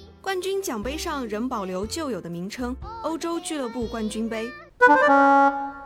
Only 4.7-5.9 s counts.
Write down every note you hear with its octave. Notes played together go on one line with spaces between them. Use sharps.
B4
D4
C5
D5
C#4